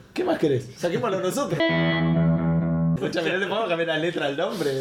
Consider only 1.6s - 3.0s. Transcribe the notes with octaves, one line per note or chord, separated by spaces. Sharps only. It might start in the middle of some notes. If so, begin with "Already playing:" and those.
Already playing: E4
E2
E2
E2
E2
E2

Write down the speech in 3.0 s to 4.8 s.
Escuchame, no le podemos cambiar la letra al nombre.